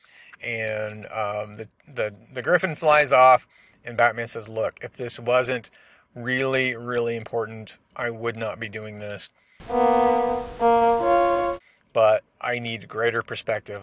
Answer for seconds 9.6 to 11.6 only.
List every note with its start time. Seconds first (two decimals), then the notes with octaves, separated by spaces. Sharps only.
9.71 A#3 B3
10.60 A#3
11.01 F4 C#5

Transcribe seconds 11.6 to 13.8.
but I need greater perspective.